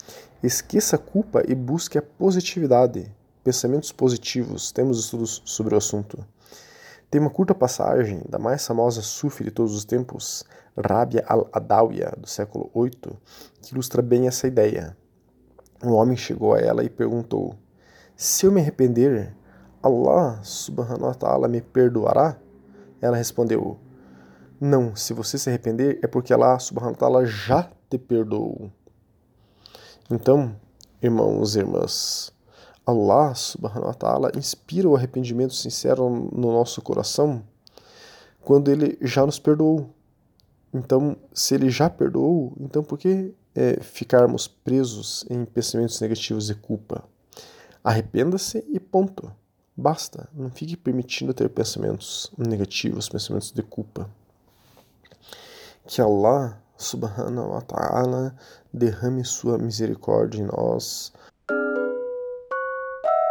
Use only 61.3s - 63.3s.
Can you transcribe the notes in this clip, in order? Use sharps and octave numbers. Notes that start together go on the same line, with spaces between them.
C4 D4 G#4 D5 F6
B4
C5 C#6 F#6
D#5 E5 F#5 E6